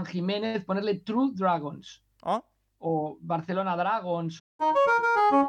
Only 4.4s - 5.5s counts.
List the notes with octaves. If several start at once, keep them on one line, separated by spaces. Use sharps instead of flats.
D#4
C#5
A#4
A#4
G#4
C#4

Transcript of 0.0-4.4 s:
Jiménez, ponerle True Dragons. ¿Oh? o Barcelona Dragons